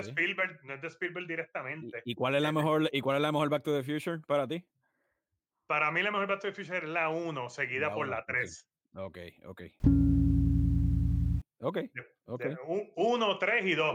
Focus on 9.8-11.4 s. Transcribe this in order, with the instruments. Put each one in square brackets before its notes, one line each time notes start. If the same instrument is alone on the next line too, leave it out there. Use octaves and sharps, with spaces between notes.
[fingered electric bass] A#1 E2 C#4